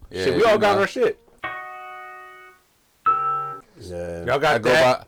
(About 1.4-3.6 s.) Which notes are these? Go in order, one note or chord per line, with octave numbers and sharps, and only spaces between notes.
F#4 D#5 C#6
C#3 G4 A#4 E6